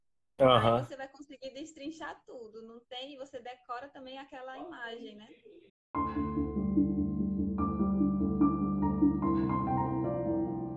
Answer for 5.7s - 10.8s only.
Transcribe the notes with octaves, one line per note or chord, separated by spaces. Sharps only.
D2 C6
D2
D2
G3
D3
D2
G3
D2
D2 D6
G3
D3
D2
D3 D6
G3
D2 A#5
D3
C2 C6
C3
C6
C3 G5
A#5
C2
F3 D5
C2
F3